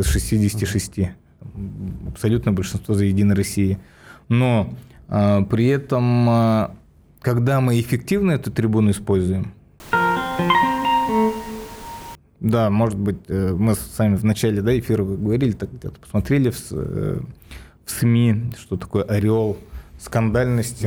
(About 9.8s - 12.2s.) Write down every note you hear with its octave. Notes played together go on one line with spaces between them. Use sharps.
F3 A#4
C4
F3
C6
A#5
C4
C4 A#5
A3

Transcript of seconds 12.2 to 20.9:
да, может быть, э, мы сами в начале да, эфира говорили, так где-то посмотрели в, э, в СМИ, что такое ореол скандальности,